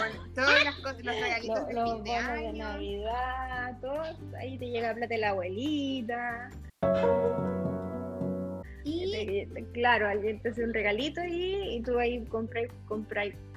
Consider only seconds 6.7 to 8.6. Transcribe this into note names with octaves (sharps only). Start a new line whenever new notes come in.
F#2 C#5 E5
A#4 C#5
B3
A#4
F#2
B4
F#2
B3
F#2